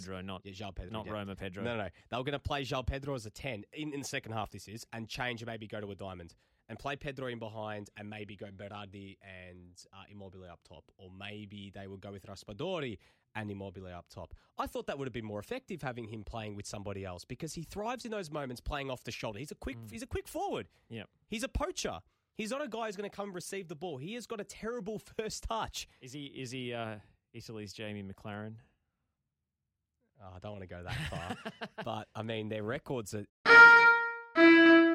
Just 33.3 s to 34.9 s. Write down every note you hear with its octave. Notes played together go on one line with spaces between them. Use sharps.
A#4
E4